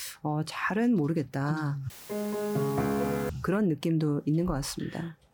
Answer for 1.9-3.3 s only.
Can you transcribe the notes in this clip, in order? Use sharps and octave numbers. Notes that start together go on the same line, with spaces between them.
G#3
G#3
C#3
C#2
B3